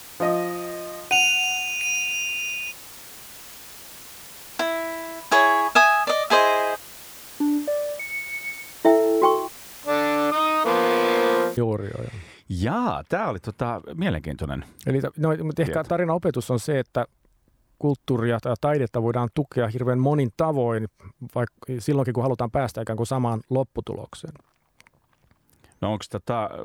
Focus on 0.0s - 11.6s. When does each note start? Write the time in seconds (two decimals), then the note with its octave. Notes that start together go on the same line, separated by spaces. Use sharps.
0.20 F3 D#5
1.11 F#5 D#7 F7
1.81 D#7
4.59 E4
5.31 E4 G#4 C#5
5.75 E5 G#5 D#6
6.07 D5 D#5
6.30 E4 G#4 C5 D#5
7.40 D4
7.67 D5
7.99 C#7
8.85 E4 A4 E5 G5
9.22 F#4 G5 C#6
9.86 D3 D4
10.32 D#4 D#6
10.65 F3 A#3 B3